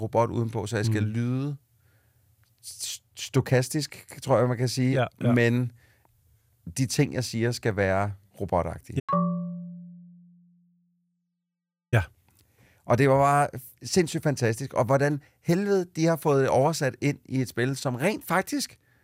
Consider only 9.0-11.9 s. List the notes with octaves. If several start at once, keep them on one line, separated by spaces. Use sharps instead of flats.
F3 C#6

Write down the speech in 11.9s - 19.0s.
Ja. Og det var bare sindssygt fantastisk. Og hvordan helvede de har fået oversat ind i et spil, som rent faktisk